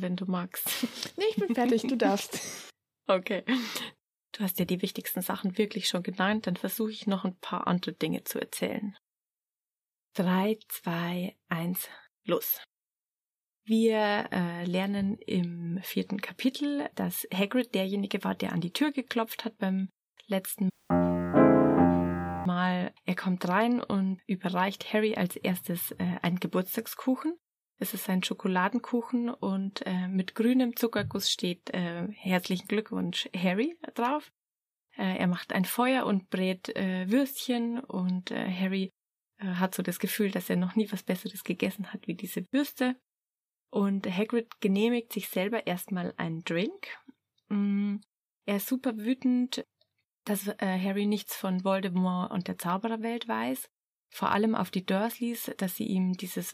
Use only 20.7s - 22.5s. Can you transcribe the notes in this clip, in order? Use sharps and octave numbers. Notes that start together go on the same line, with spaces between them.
F2
D3 G#3 C4 E4
F2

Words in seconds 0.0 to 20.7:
wenn du magst. Nee, ich bin fertig, du darfst. Okay. Du hast ja die wichtigsten Sachen wirklich schon genannt, dann versuche ich noch ein paar andere Dinge zu erzählen. Drei, zwei, eins, los. Wir äh, lernen im vierten Kapitel, dass Hagrid derjenige war, der an die Tür geklopft hat beim letzten